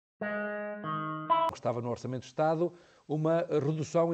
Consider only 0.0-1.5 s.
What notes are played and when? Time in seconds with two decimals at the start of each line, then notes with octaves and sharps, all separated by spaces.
0.21 G#3
0.84 D#3
1.30 E4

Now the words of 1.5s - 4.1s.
que estava no Orçamento de Estado, uma redução